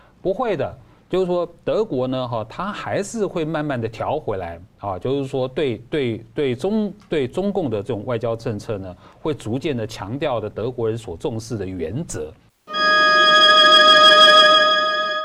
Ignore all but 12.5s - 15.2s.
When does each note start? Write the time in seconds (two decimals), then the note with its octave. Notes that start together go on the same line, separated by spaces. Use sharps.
12.72 D#5 G#6